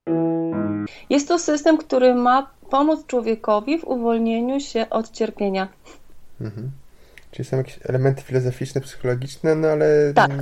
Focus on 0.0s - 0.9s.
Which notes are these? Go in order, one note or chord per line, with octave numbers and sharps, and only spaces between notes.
E3
G#2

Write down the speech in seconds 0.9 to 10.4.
Jest to system, który ma pomóc człowiekowi w uwolnieniu się od cierpienia. Mhm. Czyli są jakieś elementy filozoficzne, psychologiczne, no ale tak.